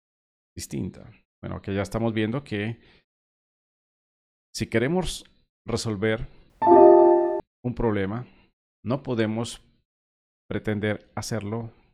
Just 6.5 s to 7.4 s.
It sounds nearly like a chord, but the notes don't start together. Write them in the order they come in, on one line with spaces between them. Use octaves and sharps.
A5 F4 G4 D#5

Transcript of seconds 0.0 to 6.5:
distinta. Bueno, aquí ya estamos viendo que si queremos resolver